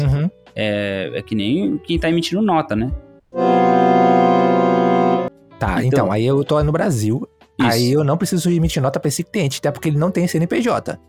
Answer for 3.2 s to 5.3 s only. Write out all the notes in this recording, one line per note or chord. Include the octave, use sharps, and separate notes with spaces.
C3 F#3 B3 F4 C5